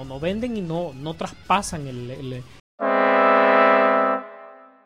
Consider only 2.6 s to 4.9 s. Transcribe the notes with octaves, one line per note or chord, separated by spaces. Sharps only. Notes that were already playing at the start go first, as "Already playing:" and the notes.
G#3 B3 C4 D5 E5